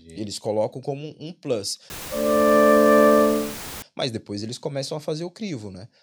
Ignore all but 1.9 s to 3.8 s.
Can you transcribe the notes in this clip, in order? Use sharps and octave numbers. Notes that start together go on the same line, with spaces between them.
A3 D4 C5 D5